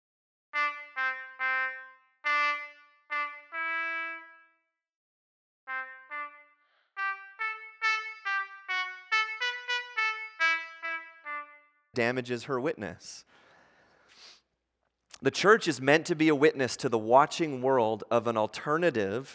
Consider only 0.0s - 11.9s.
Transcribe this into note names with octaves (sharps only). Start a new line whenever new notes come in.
D4
C4
C4
D4
D4
E4
C4
D4
G4
A4
A4
G4
F#4
A4
B4
B4
A4
E4
E4
D4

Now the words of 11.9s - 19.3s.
damages her witness. The church is meant to be a witness to the watching world of an alternative